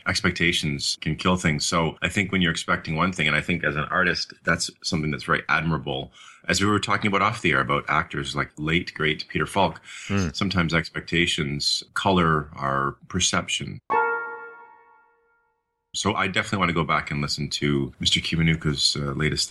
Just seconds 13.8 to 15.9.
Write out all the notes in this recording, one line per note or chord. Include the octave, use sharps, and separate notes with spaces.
A#4 A5 C#6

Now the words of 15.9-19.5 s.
So I definitely want to go back and listen to Mr. Kiwanuka's uh, latest